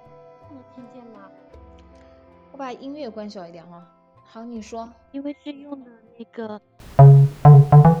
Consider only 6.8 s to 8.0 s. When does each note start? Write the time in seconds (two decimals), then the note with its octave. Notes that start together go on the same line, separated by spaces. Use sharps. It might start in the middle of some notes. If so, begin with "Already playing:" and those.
6.99 C#3
7.45 D3
7.54 C#3
7.72 D3
7.85 E3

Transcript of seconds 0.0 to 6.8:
能听见吗？我把音乐关小一点哈。好，你说。因为是用的那个，